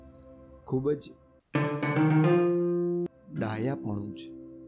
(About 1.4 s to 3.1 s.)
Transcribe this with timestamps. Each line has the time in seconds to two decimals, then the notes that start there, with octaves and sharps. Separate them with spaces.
1.55 D3
1.83 D3
1.96 D#3
2.10 D#3
2.24 F3